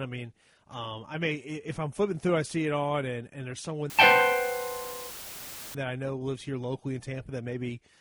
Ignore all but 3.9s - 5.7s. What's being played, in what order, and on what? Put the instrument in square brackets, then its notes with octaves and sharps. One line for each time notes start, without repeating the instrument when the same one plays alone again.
[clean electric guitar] B4 C5 E5 F#5 G5 A5